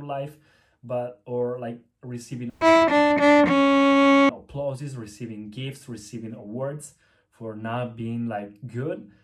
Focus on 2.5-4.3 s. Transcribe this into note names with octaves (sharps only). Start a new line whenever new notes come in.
E4
D4
D4
C#4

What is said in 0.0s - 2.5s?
life but or like receiving